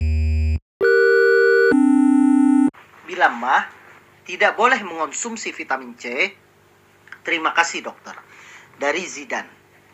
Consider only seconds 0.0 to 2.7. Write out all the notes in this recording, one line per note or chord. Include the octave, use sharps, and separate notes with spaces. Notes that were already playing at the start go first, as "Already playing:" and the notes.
D#2
G4 A#4 F#6
C4 D4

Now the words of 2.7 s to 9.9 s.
bila mah tidak boleh mengonsumsi vitamin C? Terima kasih, dokter. Dari Zidan.